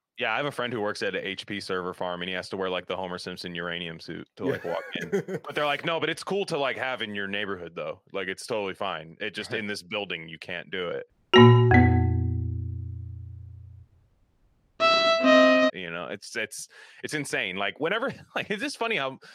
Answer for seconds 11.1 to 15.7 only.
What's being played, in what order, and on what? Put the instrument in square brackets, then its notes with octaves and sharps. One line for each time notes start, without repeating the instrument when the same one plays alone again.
[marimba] A#2 A#3 F#4
F2 B3
[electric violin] E5
C4 D#5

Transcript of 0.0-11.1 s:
Yeah, I have a friend who works at an HP server farm, and he has to wear like the Homer Simpson uranium suit to like walk in. But they're like, no, but it's cool to like have in your neighborhood though. Like it's totally fine. It just in this building you can't do it.